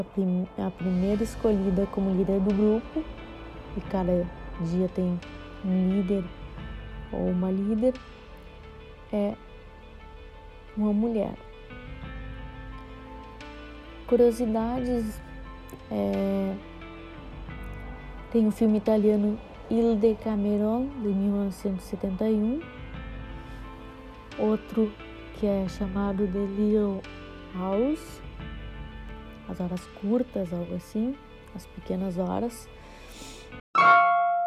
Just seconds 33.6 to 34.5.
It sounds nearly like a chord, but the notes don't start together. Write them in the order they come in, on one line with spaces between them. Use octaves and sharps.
E6 C#6 F5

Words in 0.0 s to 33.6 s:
prim a primeira escolhida como líder do grupo, e cada dia tem um líder ou uma líder, é uma mulher. Curiosidades é, tem o filme italiano Il Decameron, de 1971. Outro que é chamado The Little House, as horas curtas, algo assim, as pequenas horas.